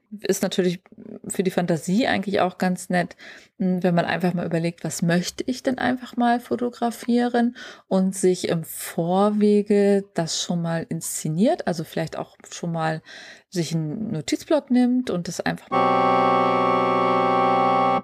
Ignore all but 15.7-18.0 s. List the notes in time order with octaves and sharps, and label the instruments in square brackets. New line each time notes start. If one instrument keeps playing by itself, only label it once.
[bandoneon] B2 F#3 C4 G4 C#6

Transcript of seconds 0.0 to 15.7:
ist natürlich für die Fantasie eigentlich auch ganz nett, hm, wenn man einfach mal überlegt, was möchte ich denn einfach mal fotografieren und sich im Vorwege das schon mal inszeniert, also vielleicht auch schon mal sich einen Notizblock nimmt und das einfach